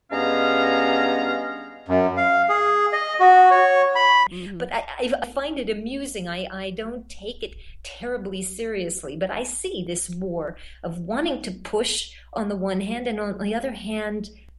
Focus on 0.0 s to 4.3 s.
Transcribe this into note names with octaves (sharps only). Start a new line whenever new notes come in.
G2 G#3 B3 C#4 F5 A#5
F#2
F5
G#4
D#5
F#4
C#5
B5